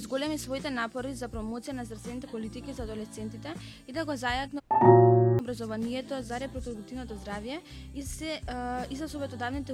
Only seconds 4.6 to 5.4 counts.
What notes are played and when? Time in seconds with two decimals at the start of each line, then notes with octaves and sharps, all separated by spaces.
4.71 A5
4.81 A#2 F#3 A#5